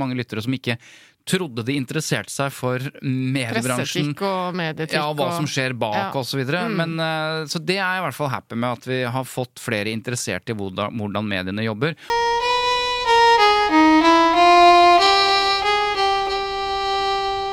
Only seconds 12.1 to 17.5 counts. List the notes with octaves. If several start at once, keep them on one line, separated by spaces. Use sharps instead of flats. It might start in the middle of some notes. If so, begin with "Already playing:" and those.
Already playing: A#4
B4
A#4
G#4
D#4
E4
F4
G4
G#4
G4
G4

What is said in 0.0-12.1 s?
mange lyttere som ikke trodde de interesserte seg for mediebransjen. og medietrykk. Ja, og hva som skjer bak Ja. videre. Mm. Men, så det er jeg i hvert fall happy med, at vi har fått flere interessert i hvordan mediene jobber.